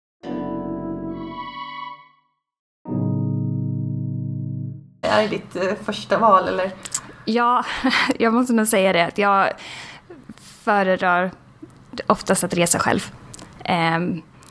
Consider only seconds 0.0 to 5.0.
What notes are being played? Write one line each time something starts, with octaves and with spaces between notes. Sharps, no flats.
F#1 D3 B3 E4
B5 C#6
A2 C#3 F#3 B3 D#4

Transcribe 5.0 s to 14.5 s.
Är det ditt eh, första val eller? Ja, jag måste nog säga det att jag föredrar oftast att resa själv. Eh,